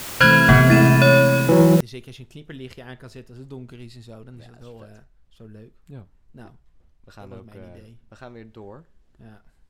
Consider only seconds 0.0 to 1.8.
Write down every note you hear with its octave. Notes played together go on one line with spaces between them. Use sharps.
C3 E3 A3 C5 B5 F6 F#6 G#6
C3 B3 C4 F#5
G#3 A3 E4 A6 D#7 E7
C#5
E3 F#3